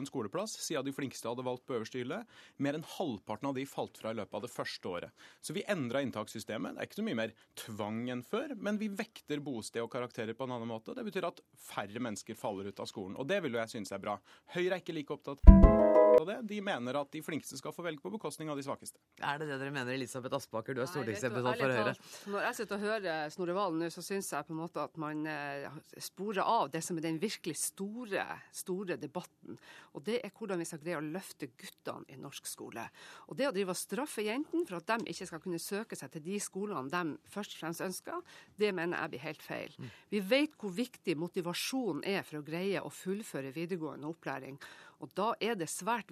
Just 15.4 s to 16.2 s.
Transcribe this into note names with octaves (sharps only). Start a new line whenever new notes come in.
G3 E4
A3 G#4 C5 E5
D#4
G#4 B4 D#5